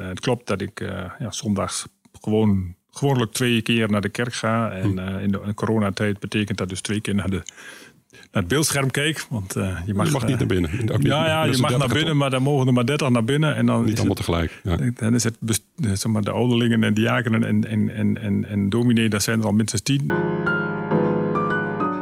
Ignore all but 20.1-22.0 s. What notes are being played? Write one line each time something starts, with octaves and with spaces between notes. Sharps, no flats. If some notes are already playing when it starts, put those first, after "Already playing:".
Already playing: G#1 G#2 F3 F#6
F6
G#1 G#2 F3 B3
D6
F#6
F#3 D4 D#6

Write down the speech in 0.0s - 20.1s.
eh, het klopt dat ik eh, ja, zondags gewoon gewoonlijk twee keer naar de kerk ga. En eh, in de in coronatijd betekent dat dus twee keer naar, de, naar het beeldscherm kijk. Want eh, je mag, je mag niet eh, naar binnen. Ja, ja je mag naar 30 binnen, maar dan mogen er maar 30 naar binnen. En dan Niet allemaal het, tegelijk. Ja. dan is het zeg maar, de ouderlingen en diakenen en, en, en, en, en dominee, daar zijn er al minstens 10.